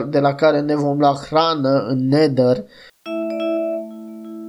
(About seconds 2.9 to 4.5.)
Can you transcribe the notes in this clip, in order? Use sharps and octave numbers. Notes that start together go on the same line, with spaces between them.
A3 E4 E5
E4
D5
A3 E4 E5
E4
A3
E4
A3
E4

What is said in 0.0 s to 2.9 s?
de la care ne vom lua hrană în Nether.